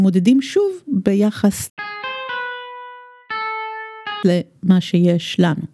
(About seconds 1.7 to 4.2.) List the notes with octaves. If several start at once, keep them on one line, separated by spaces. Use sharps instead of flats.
G#4
C5
B4
A4
G#4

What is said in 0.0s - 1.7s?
מודדים שוב ביחס